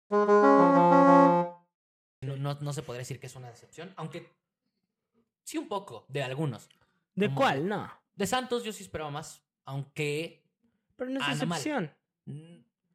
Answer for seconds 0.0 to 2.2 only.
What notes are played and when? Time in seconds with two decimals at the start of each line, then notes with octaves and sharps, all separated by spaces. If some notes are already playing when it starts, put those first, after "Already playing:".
0.12 G#3
0.27 G#3
0.42 C#4
0.58 F3
0.74 F3
0.91 C#4
1.06 F3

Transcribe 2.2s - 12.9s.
No, no, no se podría decir que es una decepción. Aunque sí un poco, de algunos. ¿De como- cuál? No. De Santos yo sí esperaba más. Aunque. Pero no es no mal. decepción. mm,